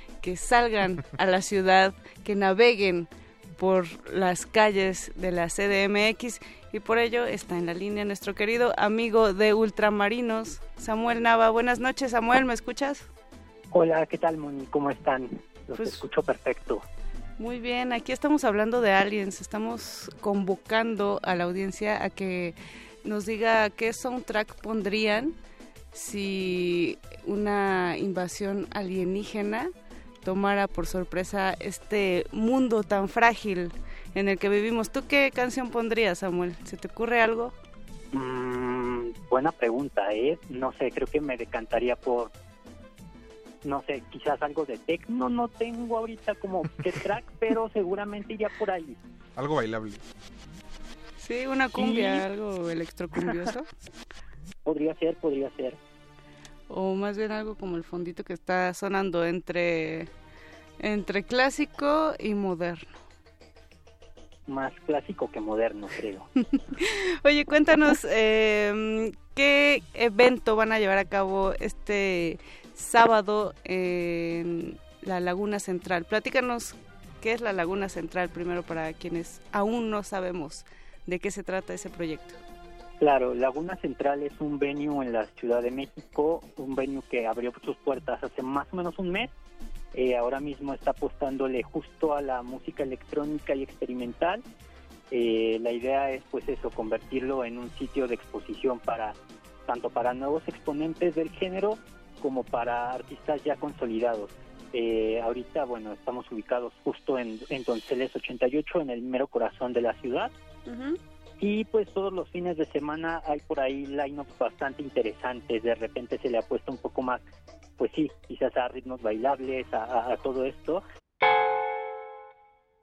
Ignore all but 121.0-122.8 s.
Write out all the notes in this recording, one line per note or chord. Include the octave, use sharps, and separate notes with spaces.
A4 C5 F#5 G#5 A5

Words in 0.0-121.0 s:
que salgan a la ciudad, que naveguen por las calles de la CDMX y por ello está en la línea nuestro querido amigo de Ultramarinos, Samuel Nava. Buenas noches, Samuel, ¿me escuchas? Hola, ¿qué tal, Moni? ¿Cómo están? Los Pues- escucho perfecto. Muy bien, aquí estamos hablando de aliens, estamos convocando a la audiencia a que nos diga qué soundtrack pondrían si una invasión alienígena tomara por sorpresa este mundo tan frágil en el que vivimos. ¿Tú qué canción pondrías, Samuel? ¿Se te ocurre algo? Mm, buena pregunta, ¿eh? No sé, creo que me decantaría por, no sé, quizás algo de techno. No tengo ahorita como qué track, pero seguramente iría por ahí. Algo bailable. Sí, una cumbia, Sí. algo electrocumbioso. Podría ser, podría ser. o más bien algo como el fondito que está sonando entre entre clásico y moderno. Más clásico que moderno, creo. Oye, cuéntanos eh, qué evento van a llevar a cabo este sábado en la Laguna Central. Platícanos qué es la Laguna Central primero para quienes aún no sabemos de qué se trata ese proyecto. Claro, Laguna Central es un venue en la Ciudad de México, un venue que abrió sus puertas hace más o menos un mes. Eh, ahora mismo está apostándole justo a la música electrónica y experimental. Eh, la idea es pues eso, convertirlo en un sitio de exposición para tanto para nuevos exponentes del género como para artistas ya consolidados. Eh, ahorita, bueno, estamos ubicados justo en, en Donceles 88, en el mero corazón de la ciudad. Y pues todos los fines de semana hay por ahí line-ups bastante interesantes. De repente se le apuesta un poco más, pues sí, quizás a ritmos bailables, a, a- a todo esto,